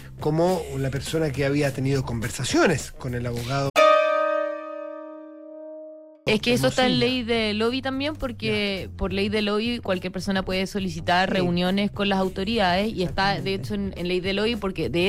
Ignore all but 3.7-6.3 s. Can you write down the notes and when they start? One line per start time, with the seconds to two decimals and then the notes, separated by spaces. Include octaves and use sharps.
3.76 D#4 D5 D#5